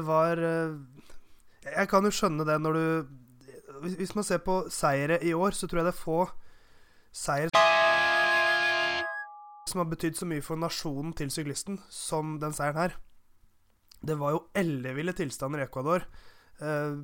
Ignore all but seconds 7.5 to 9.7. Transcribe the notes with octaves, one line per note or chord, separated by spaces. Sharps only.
F4 D#5 E5 G#5 C6 D6 D#6 G#6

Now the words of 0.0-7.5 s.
var Jeg kan jo skjønne det når du Hvis man ser på seire i år, så tror jeg det er få seier